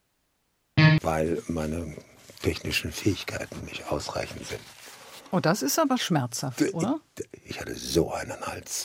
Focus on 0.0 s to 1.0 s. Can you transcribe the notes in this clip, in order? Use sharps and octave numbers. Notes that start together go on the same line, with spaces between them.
D#3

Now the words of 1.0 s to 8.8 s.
weil meine technischen Fähigkeiten nicht ausreichend sind. Oh, das ist aber schmerzhaft, oder? Ich, ich hatte so einen Hals.